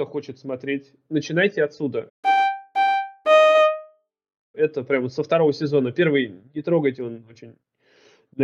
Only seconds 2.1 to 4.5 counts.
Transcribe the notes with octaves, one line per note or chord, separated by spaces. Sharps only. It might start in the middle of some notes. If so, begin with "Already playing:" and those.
G5
G5
D#5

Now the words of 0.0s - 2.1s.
хочет смотреть, начинайте отсюда.